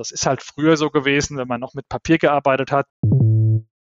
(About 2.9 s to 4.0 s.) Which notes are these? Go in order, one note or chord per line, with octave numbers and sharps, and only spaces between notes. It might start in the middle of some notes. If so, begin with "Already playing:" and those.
G#2
C3
A2